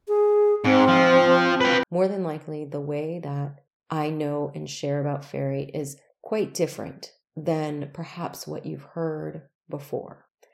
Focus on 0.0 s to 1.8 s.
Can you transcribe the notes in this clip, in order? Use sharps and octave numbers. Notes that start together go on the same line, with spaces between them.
G#4
G#2 C4
F3
B4 G5